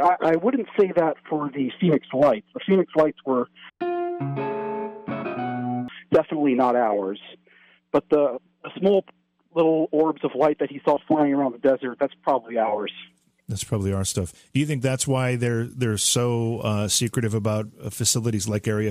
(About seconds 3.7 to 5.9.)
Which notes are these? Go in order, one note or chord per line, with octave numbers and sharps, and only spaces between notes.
F4
C#3
A3 G#4 C#5 A5
F#2 A2 C#3 C#5 E5
F4 G4 D#5
B2 F#5